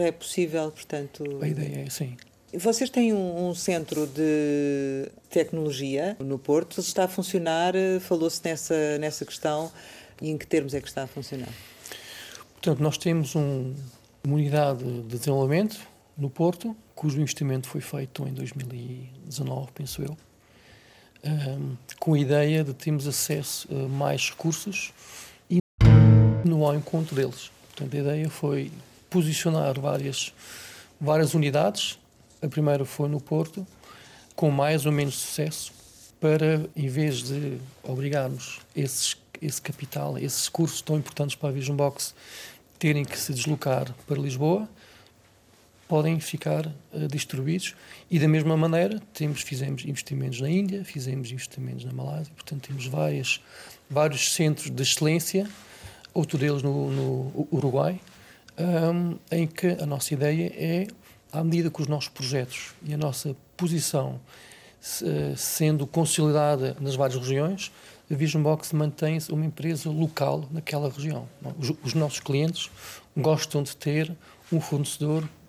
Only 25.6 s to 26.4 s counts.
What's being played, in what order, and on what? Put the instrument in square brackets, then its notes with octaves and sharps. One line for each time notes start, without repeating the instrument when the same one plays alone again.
[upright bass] A2 D#3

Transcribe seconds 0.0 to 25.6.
já é possível, portanto. A ideia é sim. Vocês têm um, um, centro de tecnologia no Porto, está a funcionar, falou-se nessa, nessa questão, e em que termos é que está a funcionar? Portanto, nós temos um, uma unidade de desenvolvimento no Porto, cujo investimento foi feito em 2019, penso eu, um, com a ideia de termos acesso a mais recursos e